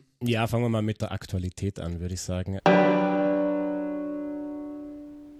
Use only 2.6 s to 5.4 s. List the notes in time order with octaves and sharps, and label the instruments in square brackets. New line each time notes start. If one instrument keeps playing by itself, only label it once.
[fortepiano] F#3 [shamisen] G3 [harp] D4 B4 [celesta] D5